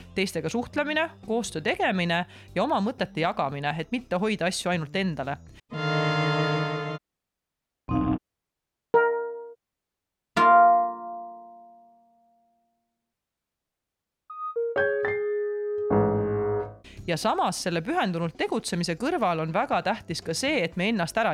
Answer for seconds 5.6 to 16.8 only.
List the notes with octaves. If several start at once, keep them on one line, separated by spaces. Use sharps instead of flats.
D3 D#3 A4 D#5 F5 C6
D#1 B1 C4 D#4 F5
A#4
A#3 F4
D#6
A#4
G#4 C#5 G6 G#6
A6 C7
A1 G#2